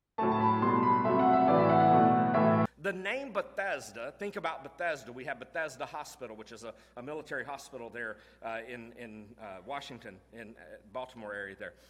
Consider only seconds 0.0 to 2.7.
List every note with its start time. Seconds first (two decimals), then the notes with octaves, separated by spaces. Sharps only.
0.18 A2 F#3 A3 A5
0.32 A5
0.40 B5
0.62 B2 G3 C6
0.83 B5
1.05 C3 F#3 A3 E5
1.19 F#5
1.33 E5
1.48 A2 E3 A3 D5
1.59 E5
1.70 F#5
1.80 F#5
1.91 B2 F#3 A3
2.34 A2 E3 A3 E5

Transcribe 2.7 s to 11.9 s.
The name Bethesda, think about Bethesda. We have Bethesda Hospital, which is a, a military hospital there uh, in, in uh, Washington, in uh, Baltimore area there.